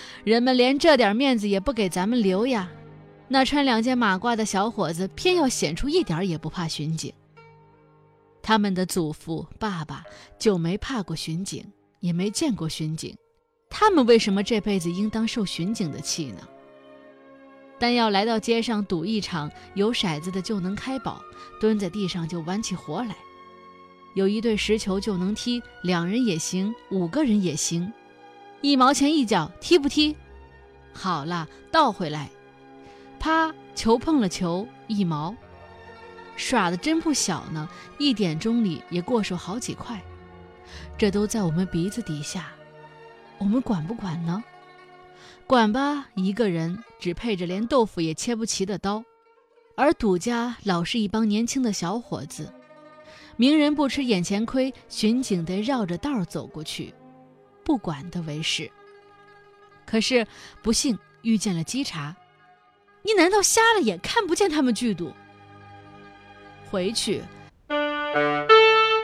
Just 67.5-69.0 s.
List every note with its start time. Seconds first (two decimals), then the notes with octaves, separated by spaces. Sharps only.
67.71 D4
68.14 D3
68.50 A4